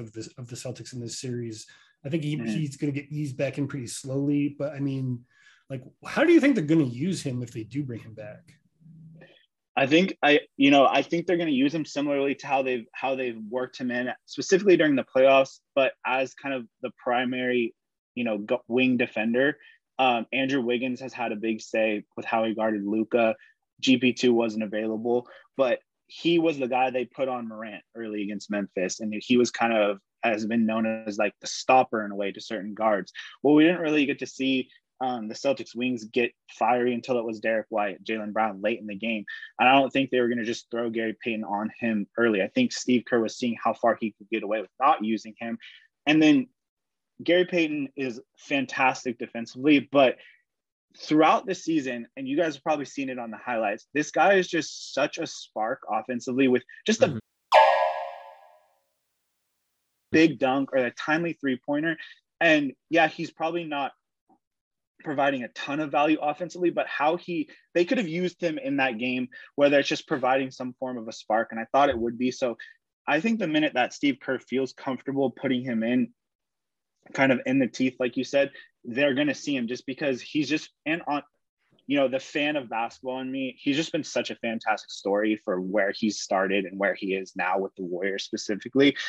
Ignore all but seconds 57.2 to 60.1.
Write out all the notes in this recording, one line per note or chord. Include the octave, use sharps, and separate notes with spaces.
C#5 D#5 F5 G5 A5 B5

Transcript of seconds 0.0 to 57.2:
of this of the Celtics in this series. I think he, mm-hmm. he's going to get eased back in pretty slowly. But I mean, like, how do you think they're going to use him if they do bring him back? I think I, you know, I think they're going to use him similarly to how they've how they've worked him in specifically during the playoffs, but as kind of the primary, you know, wing defender. Um, Andrew Wiggins has had a big say with how he guarded Luka. GP two wasn't available, but he was the guy they put on Morant early against Memphis, and he was kind of has been known as like the stopper in a way to certain guards. Well, we didn't really get to see um, the Celtics wings get fiery until it was Derrick White, Jaylen Brown late in the game. And I don't think they were going to just throw Gary Payton on him early. I think Steve Kerr was seeing how far he could get away with not using him. And then Gary Payton is fantastic defensively, but throughout the season, and you guys have probably seen it on the highlights, this guy is just such a spark offensively with just a mm-hmm.